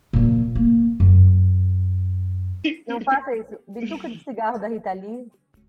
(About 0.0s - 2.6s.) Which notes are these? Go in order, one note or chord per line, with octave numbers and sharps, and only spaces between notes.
A#2 F3
A#3
F#2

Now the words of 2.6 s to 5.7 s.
não faça isso. Bituca de cigarro da Rita Lee.